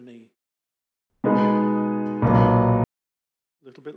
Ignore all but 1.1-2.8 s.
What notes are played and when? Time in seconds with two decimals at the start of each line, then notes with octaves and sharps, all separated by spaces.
1.24 B2 G#3 B3 D#4 G#4
2.22 B1 A#2 F#3 B3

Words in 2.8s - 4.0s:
A little bit